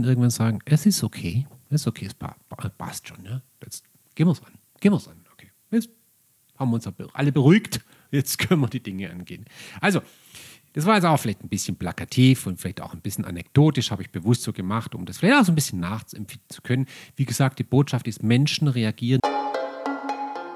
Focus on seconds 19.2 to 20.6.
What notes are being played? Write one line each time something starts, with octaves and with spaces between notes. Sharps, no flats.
C#3 D5 G#5
C5 E5
C#4
G#5
F3